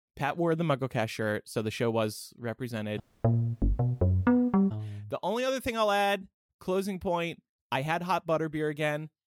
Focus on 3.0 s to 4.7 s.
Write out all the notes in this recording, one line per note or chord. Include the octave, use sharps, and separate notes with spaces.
A#2
G1
B2
F#2
B3
G3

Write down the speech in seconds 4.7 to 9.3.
Um, The only other thing I'll add, closing point, I had hot butter beer again.